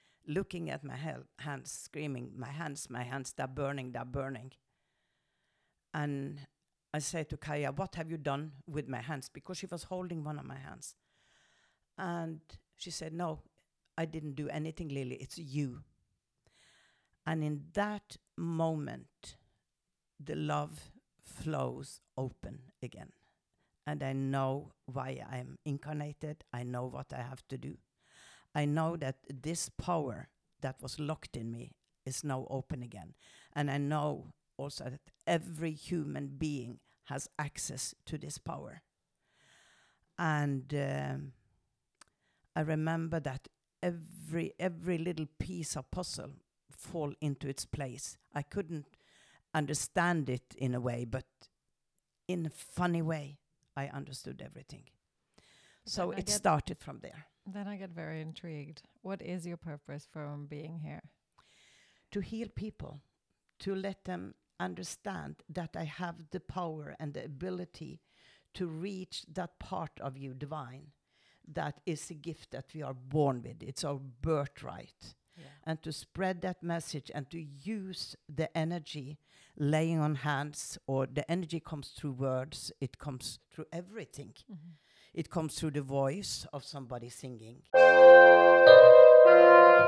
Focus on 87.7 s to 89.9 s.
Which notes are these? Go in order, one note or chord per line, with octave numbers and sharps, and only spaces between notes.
F2 C5 G5
B4 D5 D#5
F3 F#3 F4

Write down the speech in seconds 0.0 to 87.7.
looking at my hands, screaming, My hands, my hands, they're burning, they're burning. And I say to Kaya, What have you done with my hands? Because she was holding one of my hands. And she said, No, I didn't do anything, Lilli. It's you. And in that moment, the love flows open again. And I know why I'm incarnated. I know what I have to do. I know that this power that was locked in me is now open again. And I know also that every human being has access to this power. And um, I remember that every every little piece of puzzle fall into its place. I couldn't understand it in a way, but in a funny way, I understood everything. So I it started from there. Then I get very intrigued. What is your purpose from being here? to heal people, to let them understand that I have the power and the ability to reach that part of you, divine, that is a gift that we are born with. It's our birthright. Yeah. And to spread that message and to use the energy laying on hands, or the energy comes through words, it comes through everything. Mm-hmm. It comes through the voice of somebody singing.